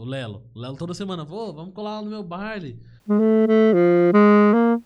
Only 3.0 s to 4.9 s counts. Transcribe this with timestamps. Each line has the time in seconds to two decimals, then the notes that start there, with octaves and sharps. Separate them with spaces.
3.09 G#3
3.19 A3
3.47 A3
3.74 F3
4.13 G#3
4.53 A#3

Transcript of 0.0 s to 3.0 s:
O Lelo. O Lelo toda semana, pô, vamos colar lá no meu baile.